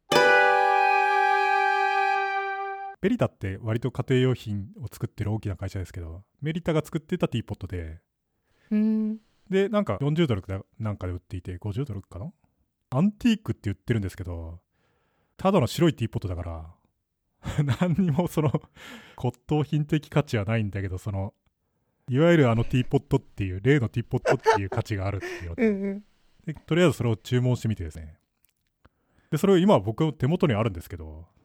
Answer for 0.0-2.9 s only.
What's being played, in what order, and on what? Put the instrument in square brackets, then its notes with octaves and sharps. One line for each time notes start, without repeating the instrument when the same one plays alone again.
[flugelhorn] G4 [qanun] B4 D5 [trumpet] G5 [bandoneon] G#5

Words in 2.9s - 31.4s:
メリタって割と家庭用品を作ってる大きな会社ですけど、メリタが作ってたティーポットで、うーん。で、なんか40ドルかなんかで売っていて、50ドルかな？アンティークって言ってるんですけど、ただの白いティーポットだから、何にもその骨董品的価値はないんだけど、その、いわゆるあのティーポットっていう、例のティーポットっていう価値があるっていうのうんうん。で、とりあえずそれを注文してみてですね。で、それを今僕の手元にあるんですけど、